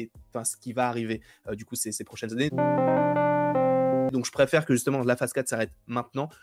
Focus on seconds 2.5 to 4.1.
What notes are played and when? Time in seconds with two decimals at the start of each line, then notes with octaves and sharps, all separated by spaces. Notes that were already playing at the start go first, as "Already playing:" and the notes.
Already playing: C3 F3
2.58 D4
2.78 C4
2.87 D#4
2.96 D4
3.16 D4
3.55 C4
3.93 C3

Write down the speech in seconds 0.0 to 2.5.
est, enfin, ce qui va arriver, euh, du coup, ces, ces, prochaines années.